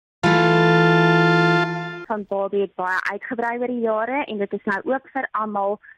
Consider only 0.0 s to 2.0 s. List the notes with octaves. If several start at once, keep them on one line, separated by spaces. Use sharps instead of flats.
E3 A3 F4 A5